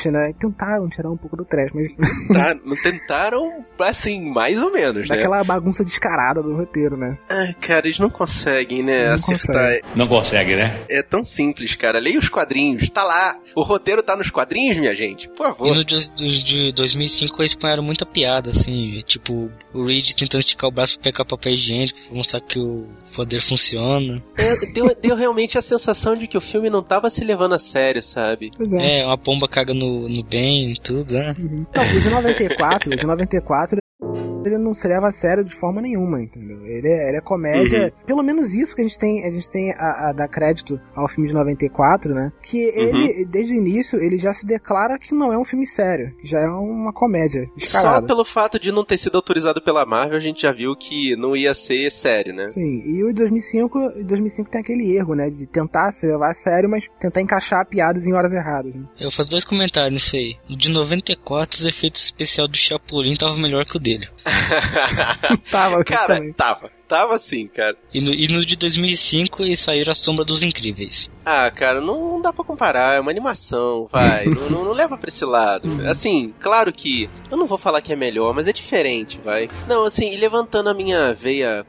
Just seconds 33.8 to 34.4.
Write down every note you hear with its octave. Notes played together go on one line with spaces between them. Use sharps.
A2 F3 G#3 C4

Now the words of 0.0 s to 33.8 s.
né, tentaram tirar um pouco do trash, mas Tá, não tentaram, assim, mais ou menos, né? daquela bagunça descarada do roteiro, né. Ai, cara, eles não conseguem, né, Não acertar. Não consegue, né? É tão simples, cara. Leia os quadrinhos, tá lá. O roteiro tá nos quadrinhos, minha gente. Por E favor. no de, de- de 2005 eles põeram muita piada, assim. Tipo, o Reed tentando esticar o braço pra pegar papel higiênico, pra mostrar que o poder funciona. É, deu, deu realmente a sensação de que o filme não tava se levando a sério, sabe? Pois é. É, uma pomba caga no, no bem e tudo, né? Uhum. Não, o de 94, o de 94